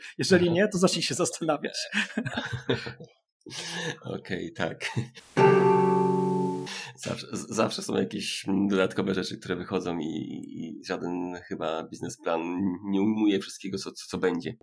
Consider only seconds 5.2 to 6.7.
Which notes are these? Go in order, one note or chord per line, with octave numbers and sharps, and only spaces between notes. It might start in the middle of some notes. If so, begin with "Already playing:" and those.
C#3 F#3 G4 A4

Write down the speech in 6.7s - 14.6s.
Zawsze, zawsze, są jakieś dodatkowe rzeczy, które wychodzą i, i żaden chyba biznesplan nie ujmuje wszystkiego, co, co będzie.